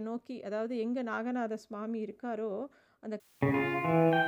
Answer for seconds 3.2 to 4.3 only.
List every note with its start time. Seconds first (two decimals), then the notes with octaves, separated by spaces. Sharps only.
3.42 C#3
3.54 F4
3.85 E3
4.13 G5